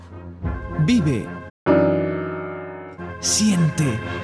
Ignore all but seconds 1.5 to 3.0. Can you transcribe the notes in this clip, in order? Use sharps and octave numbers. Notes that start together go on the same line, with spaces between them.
F#2 E3 D4 D#4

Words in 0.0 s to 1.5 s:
Vive,